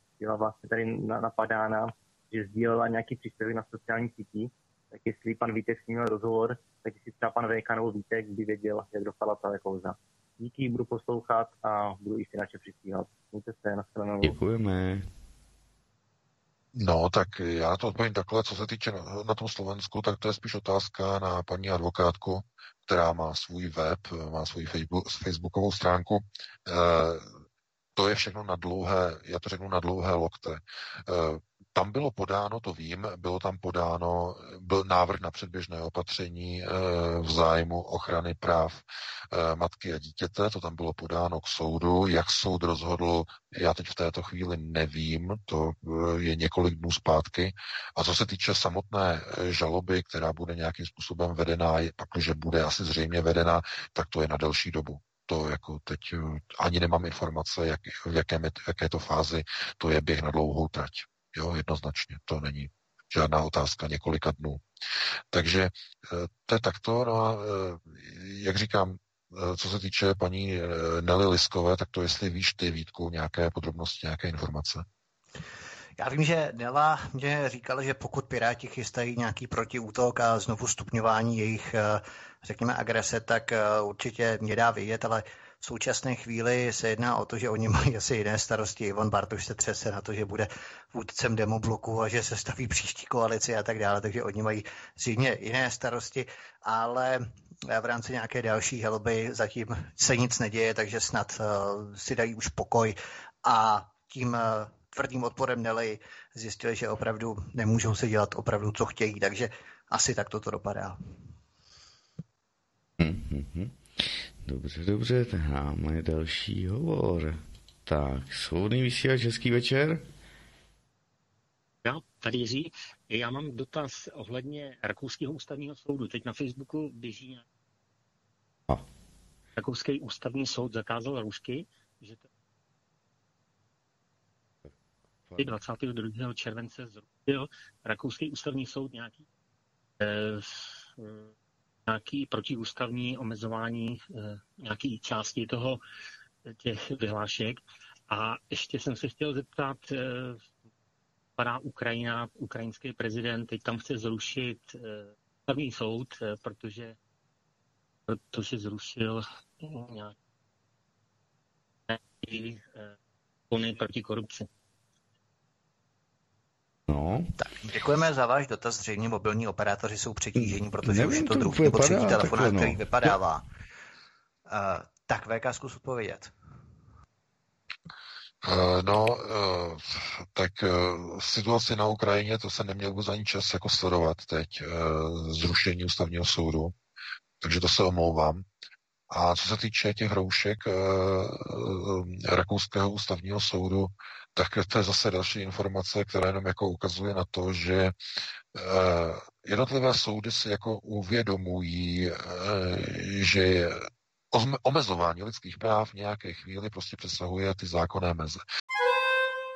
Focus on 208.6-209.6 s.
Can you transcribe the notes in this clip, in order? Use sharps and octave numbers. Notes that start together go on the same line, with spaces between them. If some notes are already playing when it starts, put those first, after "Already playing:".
C6
G#5
B4
C5